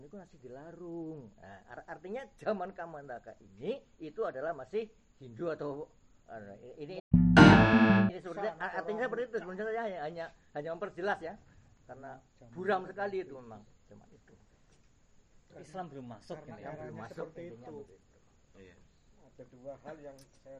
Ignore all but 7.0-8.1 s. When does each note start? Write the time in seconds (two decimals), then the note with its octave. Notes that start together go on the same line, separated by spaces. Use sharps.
7.13 G#1 F3 B3
7.37 G2 A#2 D#3
7.52 A2
7.73 A#3
7.89 G3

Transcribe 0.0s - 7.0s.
itu masih dilarung nah, ar- artinya zaman kamandaka ini itu adalah masih Hindu atau uh, ini